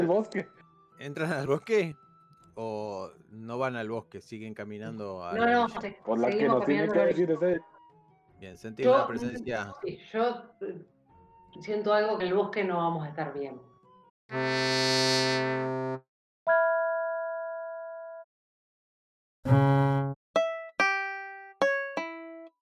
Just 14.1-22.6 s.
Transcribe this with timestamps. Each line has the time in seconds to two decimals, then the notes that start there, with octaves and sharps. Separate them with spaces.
14.32 C3 A3
16.47 E5 B5 F6 G#6
19.46 C#3
20.36 E5
20.80 G4
21.62 C#5
21.97 E4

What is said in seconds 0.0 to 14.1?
entran, bosque. entran al bosque o no van al bosque, siguen caminando a No, la no, se- Por la que nos tiene caminando que decir ese. Bien, sentís Yo- la presencia. Sí, yo eh, siento algo que en el bosque no vamos a estar bien.